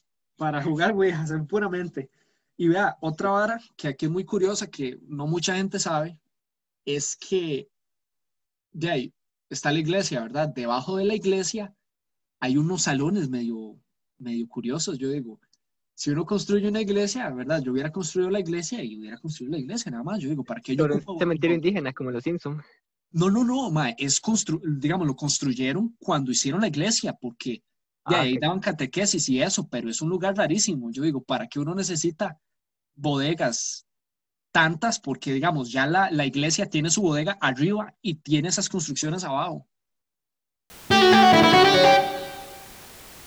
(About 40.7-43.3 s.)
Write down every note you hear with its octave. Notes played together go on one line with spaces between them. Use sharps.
A3 G4
F#4
A3 G4
F#4
D3 E4
E4
D3 F#4
G4
F#3 F#4
G4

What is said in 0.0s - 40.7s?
Para jugar Ouija, puramente. Y vea, otra vara que aquí es muy curiosa, que no mucha gente sabe, es que de ahí está la iglesia, ¿verdad? Debajo de la iglesia hay unos salones medio, medio curiosos, yo digo. Si uno construye una iglesia, ¿verdad? Yo hubiera construido la iglesia y hubiera construido la iglesia, nada más. Yo digo, ¿para qué yo... un cementerio indígena como los Simpsons. No, no, no, ma, es constru digamos, lo construyeron cuando hicieron la iglesia, porque de ah, ahí daban catequesis y eso, pero es un lugar rarísimo. Yo digo, ¿para qué uno necesita bodegas tantas? Porque, digamos, ya la, la iglesia tiene su bodega arriba y tiene esas construcciones abajo.